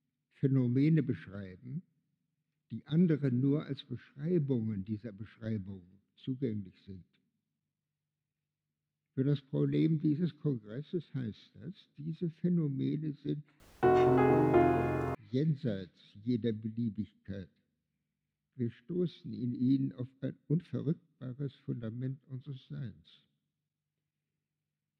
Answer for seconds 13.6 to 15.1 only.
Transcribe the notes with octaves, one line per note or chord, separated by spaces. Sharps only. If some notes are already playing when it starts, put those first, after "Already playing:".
F1 F#4
C3
G#4
D#3
F2 F4
F1